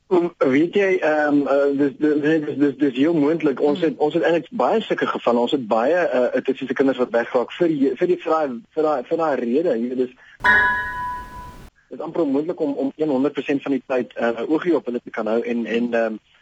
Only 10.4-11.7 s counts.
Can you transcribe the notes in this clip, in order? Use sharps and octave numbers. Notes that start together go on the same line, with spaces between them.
B5 F#6 G#6 A#6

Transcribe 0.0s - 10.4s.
Weet jy ehm um, uh, dis dis dis dis heel moontlik ons het ons het eintlik baie sulke gevalle ons het baie uh, dit is die kinders wat wegraak vir die, vir die vir daai vir daai rede jy weet dis